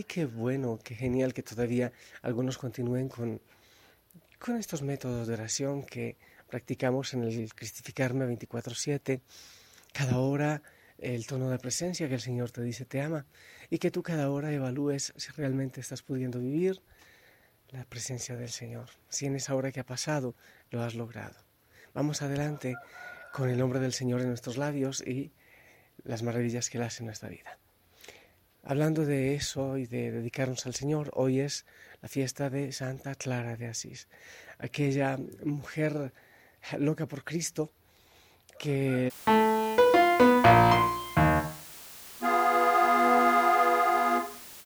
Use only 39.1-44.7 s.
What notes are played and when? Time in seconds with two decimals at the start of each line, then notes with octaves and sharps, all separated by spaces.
39.27 A3
39.78 B4
39.94 F4
40.20 B3
40.44 A#1
40.71 C6
41.17 D#2
42.22 B3 F4 G#4